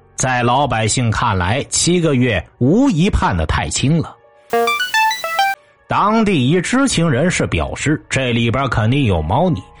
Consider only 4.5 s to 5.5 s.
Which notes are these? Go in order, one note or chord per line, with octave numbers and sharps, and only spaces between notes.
A#3
D6
F#6
A5
B6
E5
G5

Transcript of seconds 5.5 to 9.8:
当地一知情人士表示，这里边肯定有猫腻。